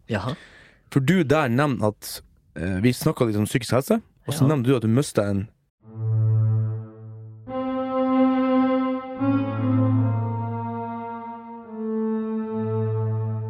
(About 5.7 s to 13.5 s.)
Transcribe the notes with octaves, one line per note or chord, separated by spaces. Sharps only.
A2
C4
A2 C#4
C4
A#3
A3
A2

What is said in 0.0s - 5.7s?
jaha. For du der nevnte at eh, Vi snakka litt om psykisk helse, og så Ja. nevnte du at du mista en